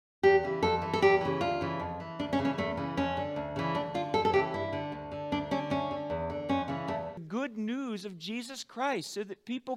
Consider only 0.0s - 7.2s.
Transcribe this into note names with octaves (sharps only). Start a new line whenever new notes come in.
E2 G4
C#3 E3
F2 A4
E3
A4
E2 G4
C#3 E3
D2 F4
C#3 E3
F2
E3
D2 D4
C#4
C#3 E3
C#4
E2 A3
C#3 E3
F2 C#4
D3
D2
C#3 E3
D2 D4
D3 F4
F2 A4
A4
C#3 E3 G4
G2 E4
D3
D2
D3
D2 D4
D3 C#4
D2 C#4
D3
E2
D3
F2 C#4
C#3 E3
E2 A3